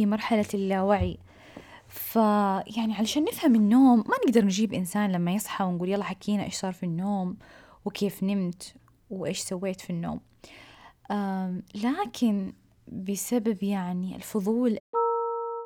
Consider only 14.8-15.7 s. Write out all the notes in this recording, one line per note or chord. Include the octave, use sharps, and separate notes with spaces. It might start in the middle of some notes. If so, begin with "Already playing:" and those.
A#4 A#5 E6